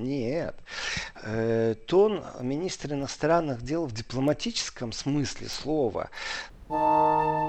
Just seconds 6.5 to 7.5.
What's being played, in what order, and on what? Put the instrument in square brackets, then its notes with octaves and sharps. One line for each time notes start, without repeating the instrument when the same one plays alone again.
[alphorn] D#3 [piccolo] A5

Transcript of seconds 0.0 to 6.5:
Нет. Тон министра иностранных дел в дипломатическом смысле слова